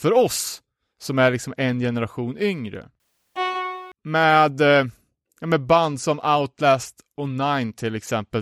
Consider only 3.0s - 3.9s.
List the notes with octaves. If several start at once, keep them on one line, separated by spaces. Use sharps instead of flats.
F#4